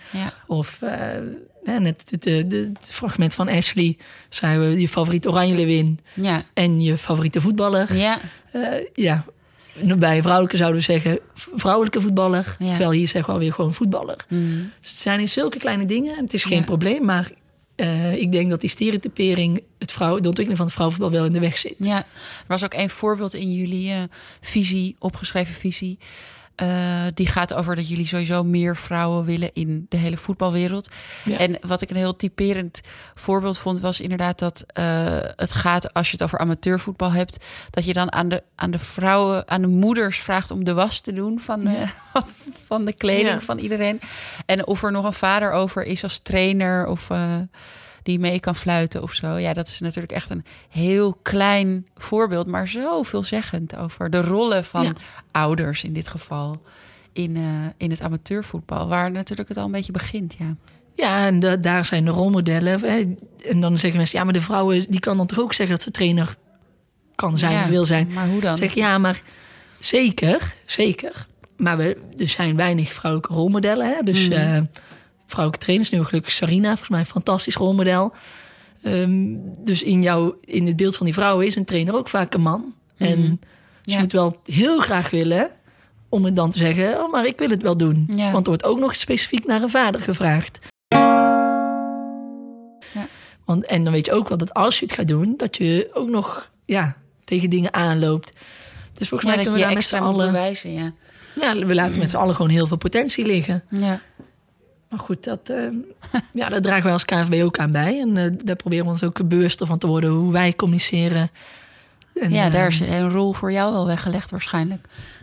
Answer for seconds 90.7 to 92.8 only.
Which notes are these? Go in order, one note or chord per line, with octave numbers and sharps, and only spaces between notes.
A#3 C#4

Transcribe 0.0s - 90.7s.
ja. Of net het, het fragment van Ashley. Zijn we je favoriete oranje leeuwin Ja. en je favoriete voetballer. Ja. Eh, ja, bij vrouwelijke zouden we zeggen vrouwelijke voetballer. Ja. Terwijl hier zeggen we alweer gewoon voetballer. Mm. Dus het zijn in zulke kleine dingen. En het is geen Ja. probleem, maar eh, ik denk dat die stereotypering het vrouw, de ontwikkeling van het vrouwenvoetbal wel in de weg zit. Ja, er was ook een voorbeeld in jullie eh, visie, opgeschreven visie. Eh, die gaat over dat jullie sowieso meer vrouwen willen in de hele voetbalwereld. Ja. En wat ik een heel typerend voorbeeld vond, was inderdaad dat eh, het gaat, als je het over amateurvoetbal hebt, dat je dan aan de, aan de vrouwen, aan de moeders vraagt om de was te doen van de, van de kleding Ja. van iedereen. En of er nog een vader over is als trainer of eh, die mee kan fluiten of zo. Ja, dat is natuurlijk echt een heel klein voorbeeld, maar zo veelzeggend over de rollen van Ja. ouders in dit geval. In, eh, in het amateurvoetbal, waar natuurlijk het al een beetje begint. Ja. Ja, en da- daar zijn de rolmodellen. Hè. En dan zeggen mensen, ja, maar de vrouwen die kan dan toch ook zeggen dat ze trainer kan zijn Ja, of wil zijn. Maar hoe dan? Zeg ja, maar zeker, zeker. Maar we, er zijn weinig vrouwelijke rolmodellen. Hè? Dus eh, vrouwelijke trainers, nu gelukkig Sarina, volgens mij een fantastisch rolmodel. Ehm, dus in, jou, in het beeld van die vrouwen is een trainer ook vaak een man. En ze Mhm. Ja. moet wel heel graag willen om het dan te zeggen, oh, maar ik wil het wel doen. Ja. Want er wordt ook nog specifiek naar een vader gevraagd.